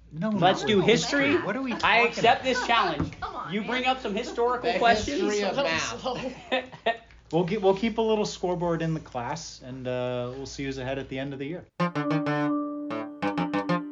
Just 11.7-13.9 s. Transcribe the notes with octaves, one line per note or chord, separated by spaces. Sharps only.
F3
D3
D#3
D3
A2
G2
F2
G2
F3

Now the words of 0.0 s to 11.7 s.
no. Let's no, do no, history. What are we? I accept about? this challenge. Come on, you man. bring up some historical The questions. history of math. We'll get we'll keep a little scoreboard in the class, and uh, we'll see who's ahead at the end of the year.